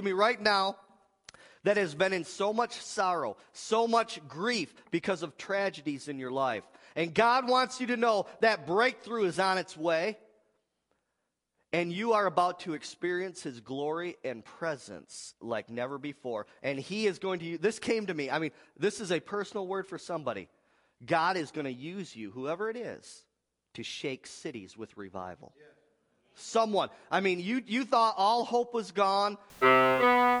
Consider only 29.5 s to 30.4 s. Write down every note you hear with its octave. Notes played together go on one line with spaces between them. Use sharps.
C3
B3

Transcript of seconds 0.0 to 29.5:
me right now that has been in so much sorrow, so much grief because of tragedies in your life. And God wants you to know that breakthrough is on its way. And you are about to experience his glory and presence like never before. And he is going to, this came to me. I mean, this is a personal word for somebody. God is going to use you, whoever it is, to shake cities with revival. Yeah someone. I mean, you, you thought all hope was gone.